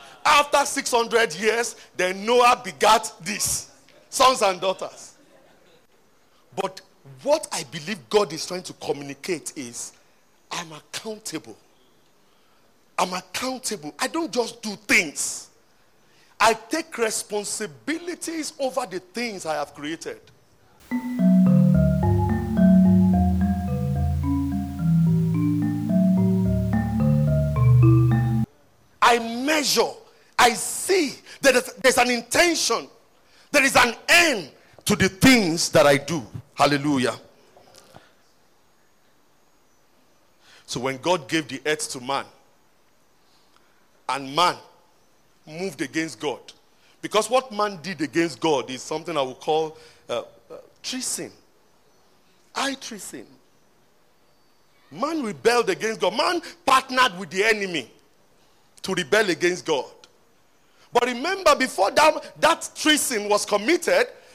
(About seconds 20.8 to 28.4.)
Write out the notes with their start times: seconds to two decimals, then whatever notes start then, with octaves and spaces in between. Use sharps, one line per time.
20.91 B3
21.19 F#3
21.46 D3
21.74 D2
22.03 G2
22.29 A3
22.57 F#3
22.86 G2
23.13 E2
23.41 G3
23.68 C#3
23.96 E2
24.23 C#4
24.52 G3
24.79 E3
25.07 A2
25.34 D4
25.62 A3
25.90 F#3
26.18 A2
26.46 D2
26.73 A3
27.00 D3
27.27 D2
27.56 B2
27.83 E4
28.11 A3